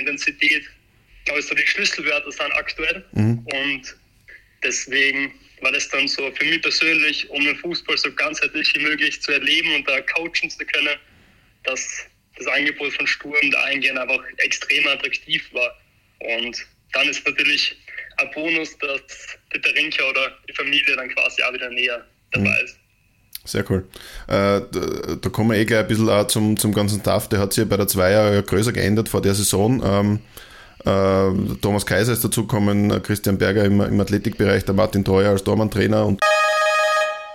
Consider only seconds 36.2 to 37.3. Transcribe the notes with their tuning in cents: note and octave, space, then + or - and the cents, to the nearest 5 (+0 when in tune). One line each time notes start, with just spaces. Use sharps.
D#5 +0 G#5 +0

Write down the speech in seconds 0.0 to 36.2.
Intensität, glaube ich, so die Schlüsselwerte sind aktuell. Mhm. Und deswegen war das dann so für mich persönlich, um den Fußball so ganzheitlich wie möglich zu erleben und da coachen zu können, dass das Angebot von Sturm da eingehen einfach extrem attraktiv war. Und dann ist natürlich ein Bonus, dass der Rinker oder die Familie dann quasi auch wieder näher dabei mhm. ist. Sehr cool. Äh, da, da, kommen wir eh gleich ein bisschen auch zum, zum ganzen TAF. Der hat sich ja bei der Zweier größer geändert vor der Saison. Ähm, äh, Thomas Kaiser ist dazugekommen, Christian Berger im, im Athletikbereich, der Martin Treuer als Dormann-Trainer und,